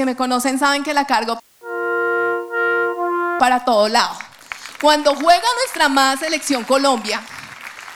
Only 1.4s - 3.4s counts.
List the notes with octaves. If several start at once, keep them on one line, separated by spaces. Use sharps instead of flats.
F4 A#4
F4 A#4
F4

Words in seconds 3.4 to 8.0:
para todo lado. Cuando juega nuestra más selección Colombia,